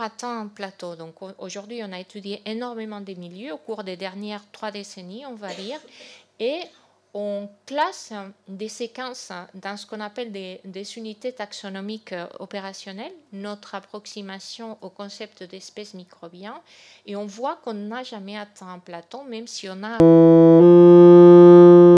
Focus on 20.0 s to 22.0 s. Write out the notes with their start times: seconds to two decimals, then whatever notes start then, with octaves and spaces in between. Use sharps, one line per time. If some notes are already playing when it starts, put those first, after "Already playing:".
Already playing: E3
20.61 F3